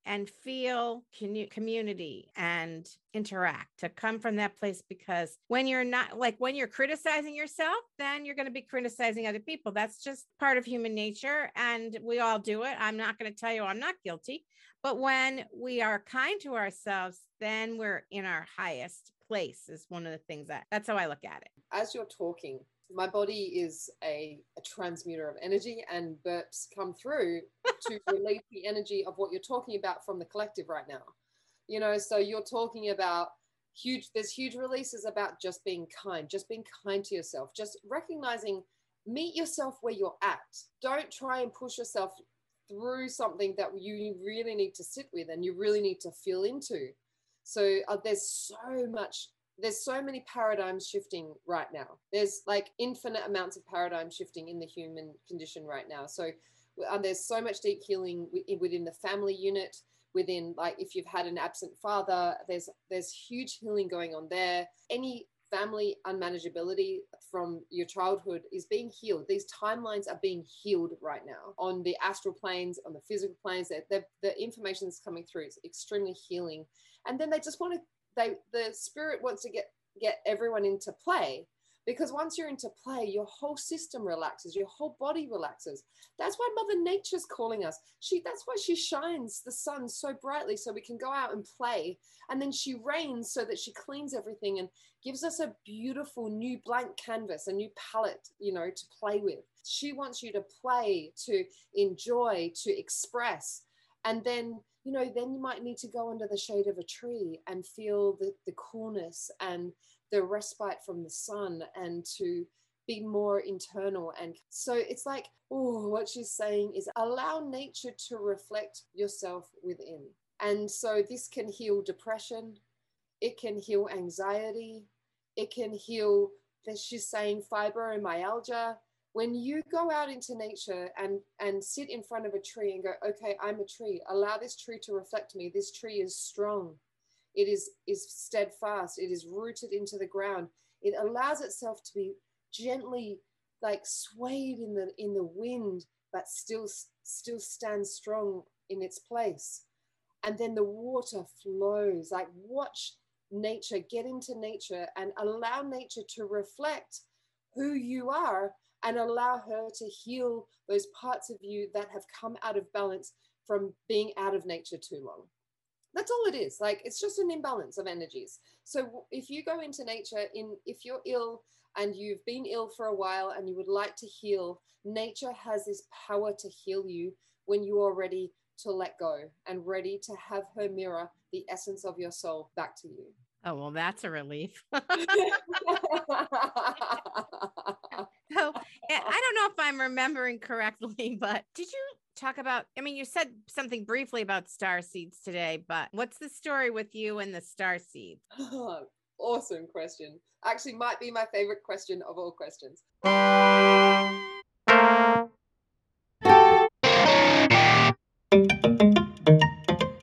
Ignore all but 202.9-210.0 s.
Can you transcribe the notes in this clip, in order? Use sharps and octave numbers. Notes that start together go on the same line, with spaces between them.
G3 G4 B4 G5 C6
A3 A#3 A#4 C5
F#4 G4 A4
A#3 C4
C#4 D#4
A#2 G4
G3
G5
A#2
G#3
F4
D#3
A#5
F3
C5